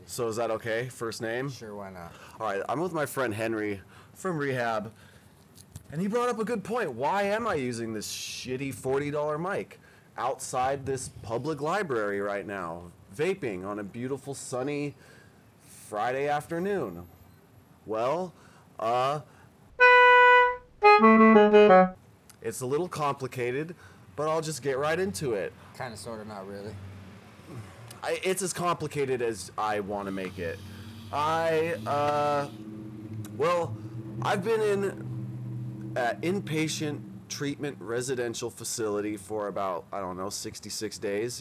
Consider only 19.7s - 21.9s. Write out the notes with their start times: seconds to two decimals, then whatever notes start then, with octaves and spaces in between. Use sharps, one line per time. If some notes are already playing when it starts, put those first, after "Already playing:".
19.80 B4
20.84 G#4
21.01 A3
21.18 A3
21.34 G#3
21.52 G#3
21.69 F#3